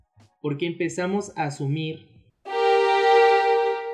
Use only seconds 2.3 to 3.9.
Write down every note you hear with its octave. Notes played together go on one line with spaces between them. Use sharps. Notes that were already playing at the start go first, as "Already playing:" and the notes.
G4 A#4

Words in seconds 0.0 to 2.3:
porque empezamos a asumir